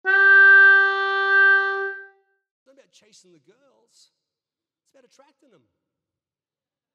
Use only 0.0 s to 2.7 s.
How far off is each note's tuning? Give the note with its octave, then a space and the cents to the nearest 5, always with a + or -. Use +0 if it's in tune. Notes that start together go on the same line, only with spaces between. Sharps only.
G4 +0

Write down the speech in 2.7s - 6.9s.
not about chasing the girls, it's about attracting them.